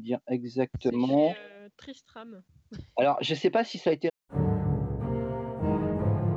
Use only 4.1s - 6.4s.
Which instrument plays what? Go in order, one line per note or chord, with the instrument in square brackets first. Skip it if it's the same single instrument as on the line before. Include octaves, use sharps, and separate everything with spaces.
[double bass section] G#1 D#2 A2 D3 F#3
C#2 A#2
C3 A#3
F#1 E2 D#3 G#3
G#1 A2 D3 E3 F3